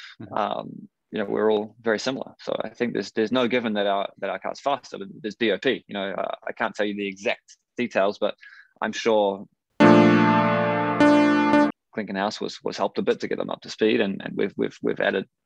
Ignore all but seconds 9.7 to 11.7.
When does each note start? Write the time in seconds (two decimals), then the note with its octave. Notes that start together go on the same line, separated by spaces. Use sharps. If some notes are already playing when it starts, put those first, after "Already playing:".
9.80 A#2 F3 A3 D4
11.00 D4
11.53 D4